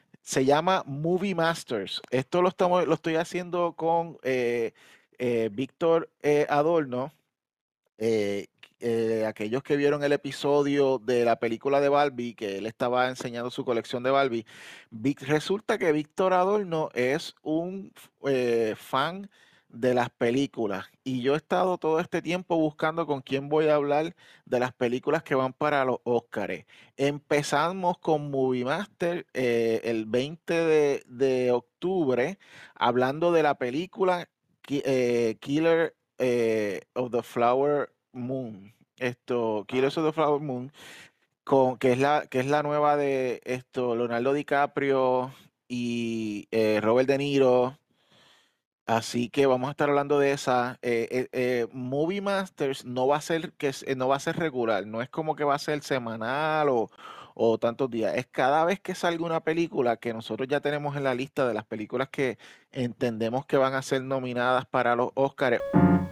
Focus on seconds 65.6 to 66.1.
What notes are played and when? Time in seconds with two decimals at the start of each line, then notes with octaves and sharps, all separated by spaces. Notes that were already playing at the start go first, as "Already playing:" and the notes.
Already playing: C#5
65.73 F#2 D3 F3